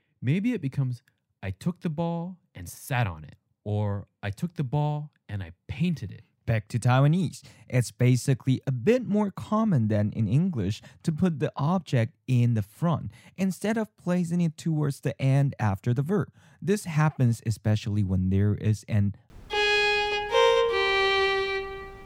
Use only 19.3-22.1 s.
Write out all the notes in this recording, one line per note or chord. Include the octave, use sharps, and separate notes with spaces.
G#4
A#4 C5
G4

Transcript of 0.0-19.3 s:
maybe it becomes I took the ball and sat on it, or I took the ball and I painted it. Back to Taiwanese. It's basically a bit more common than in English to put the object in the front instead of placing it towards the end after the verb. This happens especially when there is an